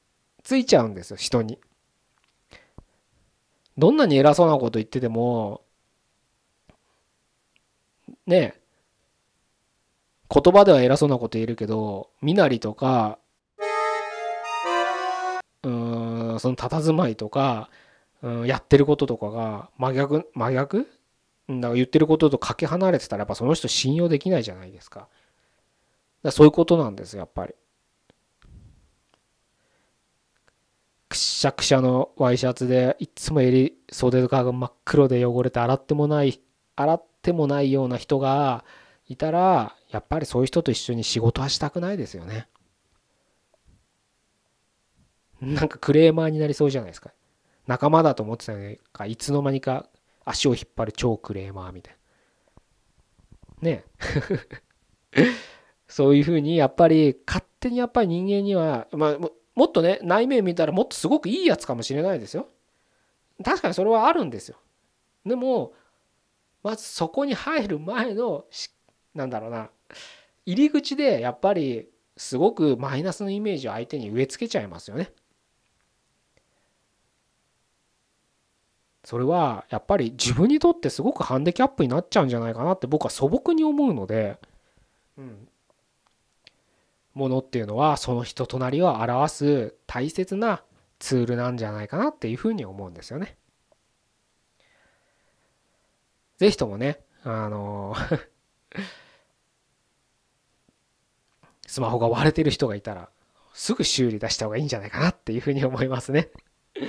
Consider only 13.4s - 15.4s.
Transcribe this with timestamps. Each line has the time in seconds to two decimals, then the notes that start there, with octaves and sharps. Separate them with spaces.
13.60 G#4 A4 D#5
14.11 F5
14.43 A#5 D#6
14.65 F4 C5 D5 B5
14.83 F#4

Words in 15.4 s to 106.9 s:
うん、その佇まいとか、うん、やってることとかが真逆、真逆？だから言ってることとかけ離れてたらやっぱその人信用できないじゃないですか。だそういうことなんですやっぱり。くしゃくしゃのワイシャツでいつも襟袖とかが真っ黒で汚れて洗ってもない洗ってもないような人がいたらやっぱりそういう人と一緒に仕事はしたくないですよね。なんかクレーマーになりそうじゃないですか。仲間だと思ってたのにかいつの間にか足を引っ張る超クレーマーみたいな。ねそういうふうにやっぱり勝手にやっぱり人間には、まあ、もっとね内面見たらもっとすごくいいやつかもしれないですよ確かにそれはあるんですよでもまずそこに入る前のなんだろうな入り口でやっぱりすごくマイナスのイメージを相手に植え付けちゃいますよねそれはやっぱり自分にとってすごくハンデキャップになっちゃうんじゃないかなって僕は素朴に思うので、うん、ものっていうのはその人となりを表す大切なツールなんじゃないかなっていうふうに思うんですよね。ぜひともね、あのスマホが割れてる人がいたら、すぐ修理出した方がいいんじゃないかなっていうふうに思いますね。